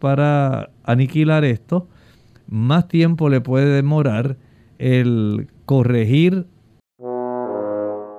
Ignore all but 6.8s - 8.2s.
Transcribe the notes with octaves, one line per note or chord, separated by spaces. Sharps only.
B2
G#2